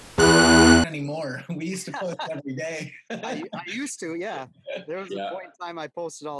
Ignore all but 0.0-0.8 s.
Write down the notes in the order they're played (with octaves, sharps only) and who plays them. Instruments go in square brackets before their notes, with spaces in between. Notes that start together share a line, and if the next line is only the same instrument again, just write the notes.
[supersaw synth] E2 F#6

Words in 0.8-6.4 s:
anymore. We used to post every day. I, I used to, yeah. There was Yeah. a point in time I posted all